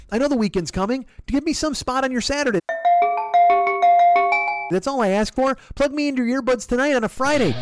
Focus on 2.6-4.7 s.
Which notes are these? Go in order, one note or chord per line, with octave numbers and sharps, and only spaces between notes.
E5
F5
G#4
A5
F5
G4
G4
F5
F5
G4
G#5
G#5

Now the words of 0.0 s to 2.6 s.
I know the weekend's coming. Give me some spot on your Saturday.